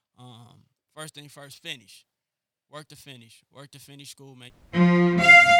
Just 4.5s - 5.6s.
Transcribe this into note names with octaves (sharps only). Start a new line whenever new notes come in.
F3
F5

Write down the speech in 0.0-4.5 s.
um first thing first, finish. Work to finish. Work to finish school, man.